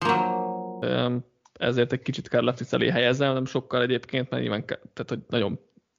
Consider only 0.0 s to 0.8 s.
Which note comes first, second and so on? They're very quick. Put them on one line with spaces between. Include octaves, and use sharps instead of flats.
F3 A#3 F#3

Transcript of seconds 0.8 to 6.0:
ezért egy kicsit Karlaftis elé helyezem, nem sokkal egyébként, mert nyilván tehát, hogy nagyon